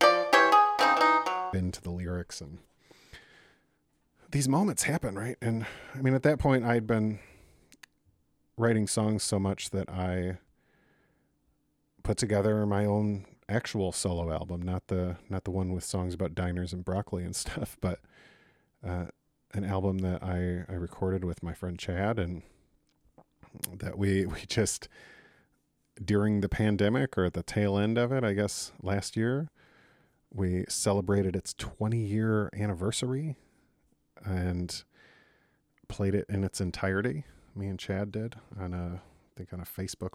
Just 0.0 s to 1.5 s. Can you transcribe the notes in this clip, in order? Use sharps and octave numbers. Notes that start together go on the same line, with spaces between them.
F3 D5
E3 G4 C5 C#5
G#4
C#3 C4 D#4
E3 D#4
F#3